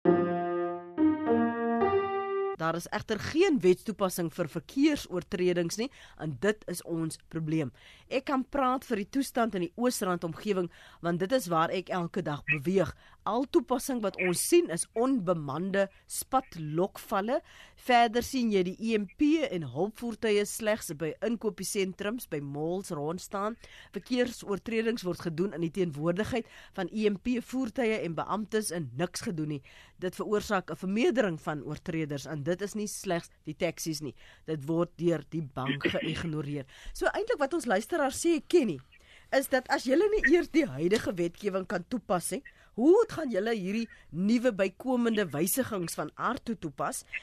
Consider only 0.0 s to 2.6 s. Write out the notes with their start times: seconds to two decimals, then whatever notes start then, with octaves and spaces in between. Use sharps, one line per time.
0.05 F3
0.98 D#4
1.26 A#3
1.81 G4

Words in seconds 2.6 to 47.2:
Daar is egter geen wetstoepassing vir verkeersoortredings nie en dit is ons probleem. Ek kan praat vir die toestand in die Oosrand omgewing want dit is waar ek elke dag beweeg. Al toepassing wat ons sien is onbemande spatlokvalle. Verder sien jy die EMP en hulpvoertuie slegs by inkopiesentrums, by malls rond staan. Verkeersoortredings word gedoen in die teenwoordigheid van EMP voertuie en beamptes en niks gedoen nie dit veroorsaak 'n vermeerdering van oortreders en dit is nie slegs die taksies nie. Dit word deur die bank geïgnoreer. So eintlik wat ons luisteraars sê ken nie is dat as julle nie eers die huidige wetgewing kan toepas nie, hoe gaan julle hierdie nuwe bykomende wysigings van aard toe toepas?